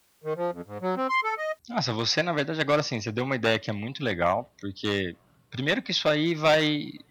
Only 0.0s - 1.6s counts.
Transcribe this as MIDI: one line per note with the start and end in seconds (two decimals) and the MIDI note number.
0.24 0.33 51
0.36 0.51 53
0.52 0.61 41
0.66 0.78 44
0.81 0.95 54
0.97 1.07 60
1.09 1.20 84
1.24 1.34 69
1.38 1.52 75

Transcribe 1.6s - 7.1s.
Nossa, você, na verdade, agora sim, você deu uma ideia que é muito legal, porque primeiro que isso aí vai,